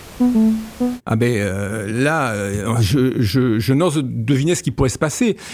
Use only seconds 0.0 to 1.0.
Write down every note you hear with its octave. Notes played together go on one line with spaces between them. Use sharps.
B3
A3
B3